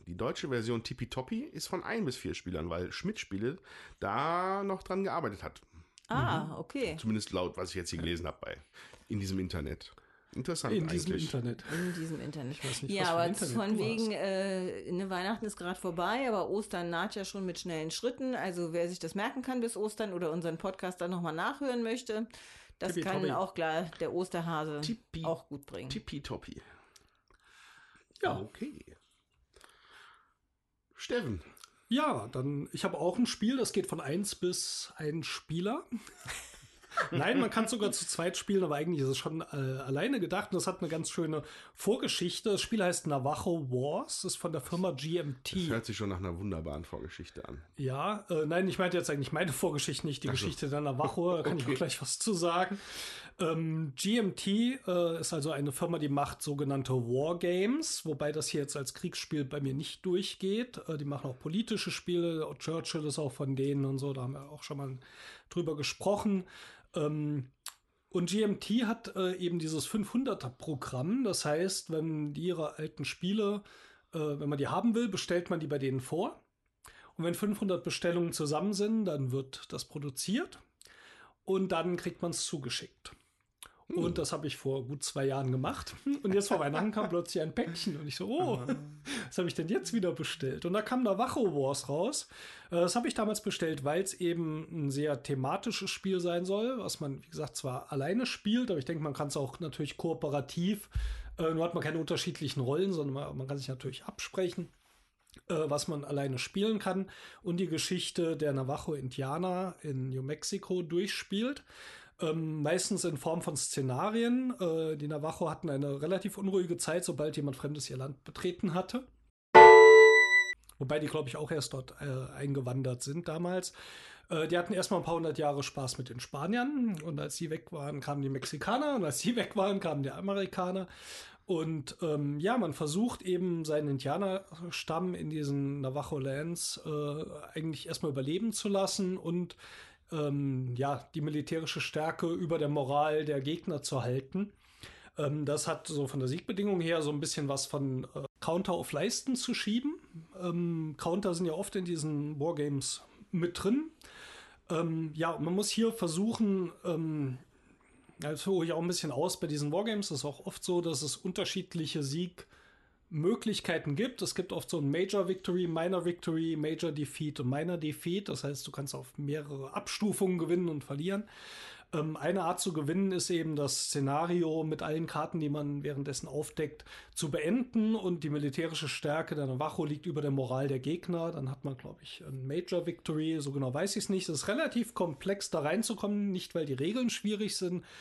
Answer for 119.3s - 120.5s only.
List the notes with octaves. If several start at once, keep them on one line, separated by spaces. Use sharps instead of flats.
F#4 A4 A#4 D5 F5 A5 B5 B6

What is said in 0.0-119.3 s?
Die deutsche Version Tippy Toppy ist von ein bis vier Spielern, weil Schmidt Spiele da noch dran gearbeitet hat. Ah, okay. Zumindest laut, was ich jetzt hier gelesen habe bei in diesem Internet. Interessant In diesem eigentlich. Internet. In diesem Internet. weiß nicht, was ja, aber Internet von wegen, äh, ne, Weihnachten ist gerade vorbei, aber Ostern naht ja schon mit schnellen Schritten. Also wer sich das merken kann bis Ostern oder unseren Podcast dann nochmal nachhören möchte, das Tippi kann Toppi. auch klar der Osterhase Tippi- auch gut bringen. Tippy Toppy. Ja. Okay. Steffen. Ja, dann, ich habe auch ein Spiel, das geht von 1 bis ein Spieler. Nein, man kann sogar zu zweit spielen, aber eigentlich ist es schon äh, alleine gedacht. Und das hat eine ganz schöne Vorgeschichte. Das Spiel heißt Navajo Wars, ist von der Firma GMT. Hört sich schon nach einer wunderbaren Vorgeschichte an. Ja, äh, nein, ich meinte jetzt eigentlich meine Vorgeschichte, nicht die so. Geschichte der Navajo. Da kann ich Okay. auch gleich was zu sagen. Ähm, GMT äh, ist also eine Firma, die macht sogenannte Wargames, wobei das hier jetzt als Kriegsspiel bei mir nicht durchgeht. Äh, die machen auch politische Spiele. Churchill ist auch von denen und so. Da haben wir auch schon mal drüber gesprochen. Ähm, und GMT hat äh, eben dieses 500er-Programm. Das heißt, wenn die ihre alten Spiele, äh, wenn man die haben will, bestellt man die bei denen vor. Und wenn 500 Bestellungen zusammen sind, dann wird das produziert und dann kriegt man es zugeschickt. Und das habe ich vor gut zwei Jahren gemacht. Und jetzt vor Weihnachten kam plötzlich ein Päckchen und ich so, oh, was habe ich denn jetzt wieder bestellt? Und da kam Navajo Wars raus. Äh, Das habe ich damals bestellt, weil es eben ein sehr thematisches Spiel sein soll, was man, wie gesagt, zwar alleine spielt, aber ich denke, man kann es auch natürlich kooperativ. Äh, Nur hat man keine unterschiedlichen Rollen, sondern man, man kann sich natürlich absprechen was man alleine spielen kann und die Geschichte der Navajo-Indianer in New Mexico durchspielt. Ähm, meistens in Form von Szenarien. Äh, die Navajo hatten eine relativ unruhige Zeit, sobald jemand Fremdes ihr Land betreten hatte.